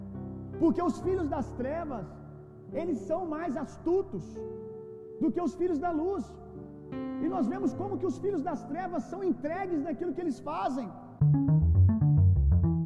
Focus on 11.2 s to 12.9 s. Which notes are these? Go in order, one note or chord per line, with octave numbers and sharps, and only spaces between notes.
D3
C#4
D#3
E2
F#2
A3
D3
F#2
C#2
F2
E3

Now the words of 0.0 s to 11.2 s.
porque os filhos das trevas, eles são mais astutos do que os filhos da luz. E nós vemos como que os filhos das trevas são entregues naquilo que eles fazem.